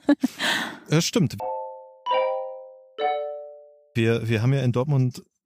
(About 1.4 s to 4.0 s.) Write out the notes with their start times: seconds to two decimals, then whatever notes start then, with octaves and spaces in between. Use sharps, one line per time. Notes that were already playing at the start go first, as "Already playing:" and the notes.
Already playing: C5 D#5 F#5 A5
2.06 B5
2.11 C5 D#5 G5 A#5
2.98 A4 D5 F#5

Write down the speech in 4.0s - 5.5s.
Wir, wir haben ja in Dortmund